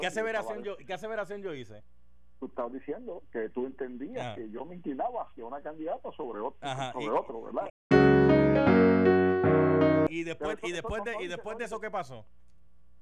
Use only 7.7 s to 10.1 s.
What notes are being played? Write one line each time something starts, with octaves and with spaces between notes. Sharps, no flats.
C#2 C#3 F#3 F#4
D#4
C#4
F#2 F#3 A#3
F#4
F#2 D#3 F#3
D#4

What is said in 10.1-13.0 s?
Y después, y después, de, y después de eso, ¿qué pasó?